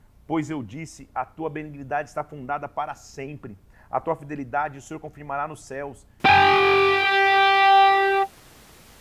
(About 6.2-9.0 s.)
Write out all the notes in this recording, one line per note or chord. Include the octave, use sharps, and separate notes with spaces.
G4 G#5